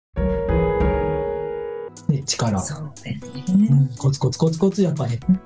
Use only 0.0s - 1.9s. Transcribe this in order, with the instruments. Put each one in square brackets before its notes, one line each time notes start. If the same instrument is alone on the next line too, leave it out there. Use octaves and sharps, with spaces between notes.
[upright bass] F#3 [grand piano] A#4 C#5
[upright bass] E3 [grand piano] G#4 B4
[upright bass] D#3 [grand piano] A#4 C#5